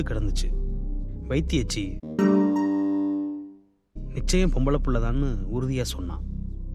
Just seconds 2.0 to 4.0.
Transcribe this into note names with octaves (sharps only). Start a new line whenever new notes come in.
D#2
G2 G3 A3 A#5
A#5